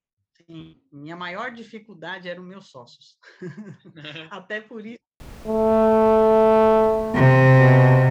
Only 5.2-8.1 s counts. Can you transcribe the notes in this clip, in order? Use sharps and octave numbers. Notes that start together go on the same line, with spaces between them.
A3
C3
B2